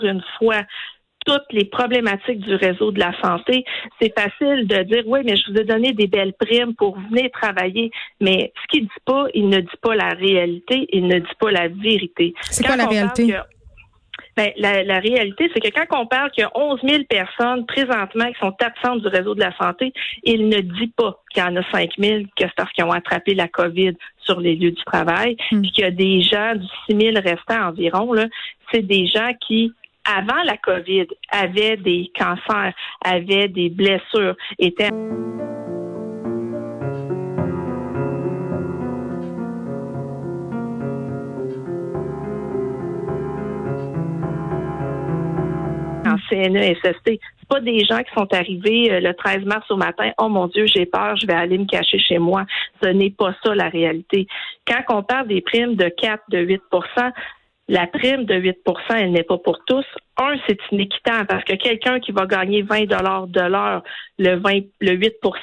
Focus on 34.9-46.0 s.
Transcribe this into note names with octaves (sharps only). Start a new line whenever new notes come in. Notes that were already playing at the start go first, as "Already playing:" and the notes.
Already playing: F3 A3
A#2
D4
F3
A3
A#2
D4
C#3
F#3
F2
B3
C#3
F#3
F2
B3
F3
A#3
C#3
C#3
F3
A#3
C#3
C#3
C3
F3
D2
G#3
C3
F3
D2
G#3
C#3
E3
D2
D2
C#3
E3
D2
D2